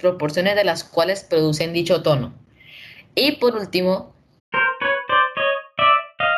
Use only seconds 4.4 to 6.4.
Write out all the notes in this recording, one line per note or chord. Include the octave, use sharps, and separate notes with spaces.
A#4 C5
B4 C#5
C5 D5
C#5 D#5
D5 E5
D#5 F5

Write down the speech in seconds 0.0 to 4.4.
proporciones de las cuales producen dicho tono. Y por último,